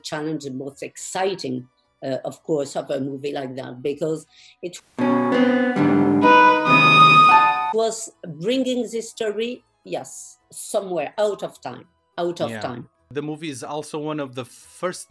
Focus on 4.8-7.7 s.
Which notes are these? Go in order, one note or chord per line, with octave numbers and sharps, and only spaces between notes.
B2 C#4
B3 C4
G#2 D3 G3
D#4 B4
D#2 C3 D#6
F#5 A5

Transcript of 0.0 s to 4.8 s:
challenge and most exciting uh, of course of a movie like that because it